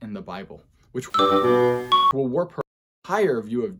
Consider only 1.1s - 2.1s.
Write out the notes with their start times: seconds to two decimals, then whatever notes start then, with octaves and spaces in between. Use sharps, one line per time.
1.14 E6
1.19 G2 D6
1.30 G2
1.43 B2
1.92 C#6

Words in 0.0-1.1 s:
in the Bible, which